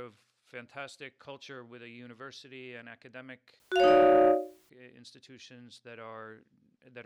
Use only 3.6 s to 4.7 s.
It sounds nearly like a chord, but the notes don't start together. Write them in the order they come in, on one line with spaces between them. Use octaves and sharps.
F#4 F5 C#5 D#4 D5